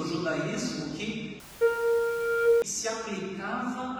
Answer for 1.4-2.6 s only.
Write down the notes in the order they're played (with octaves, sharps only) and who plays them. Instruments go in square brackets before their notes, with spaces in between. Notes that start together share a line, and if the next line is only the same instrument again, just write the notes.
[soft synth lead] A#4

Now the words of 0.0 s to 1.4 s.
no judaísmo que